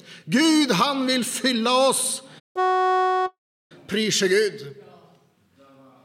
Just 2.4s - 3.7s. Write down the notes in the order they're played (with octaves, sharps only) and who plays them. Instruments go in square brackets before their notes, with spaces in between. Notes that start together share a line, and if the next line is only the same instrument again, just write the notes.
[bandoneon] F#4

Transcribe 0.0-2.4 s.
Gud han vill fylla oss.